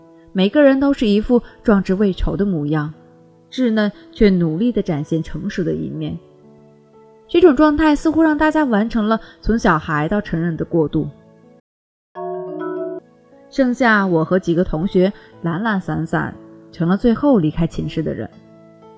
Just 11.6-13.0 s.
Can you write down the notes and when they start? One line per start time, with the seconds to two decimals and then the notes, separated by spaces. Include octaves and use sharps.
12.15 F3 F#4 D#5 F5 A#5 C#6
12.34 E3
12.47 D#4 D5
12.59 F4 F#4 B5 E6 F#6
12.77 E5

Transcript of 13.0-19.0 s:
剩下我和几个同学懒懒散散，成了最后离开寝室的人。